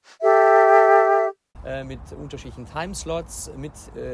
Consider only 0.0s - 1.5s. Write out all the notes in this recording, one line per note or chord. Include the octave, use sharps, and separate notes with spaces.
G4 A4 E5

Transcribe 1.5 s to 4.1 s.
mit unterschiedlichen Timeslots, mit